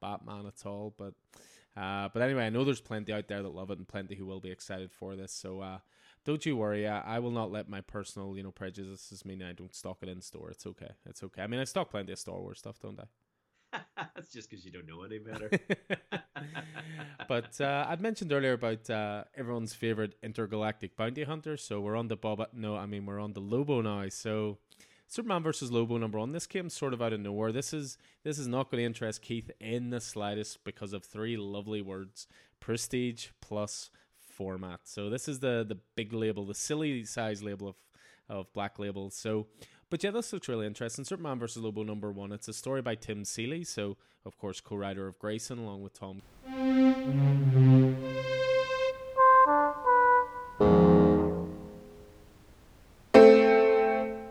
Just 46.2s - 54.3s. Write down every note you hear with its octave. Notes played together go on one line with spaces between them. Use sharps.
C4
C#3
C3
C5
C5
D4
B4
E2 G#2 D#3 F3
A3 C4